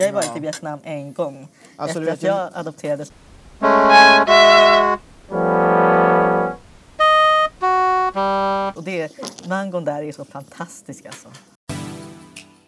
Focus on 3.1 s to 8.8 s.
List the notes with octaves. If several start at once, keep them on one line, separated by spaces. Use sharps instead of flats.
G#3 A3 C#4
G#5
G#3 F#4 E5
F3 G3 A3 B3 C#4
D#5
F#4
G3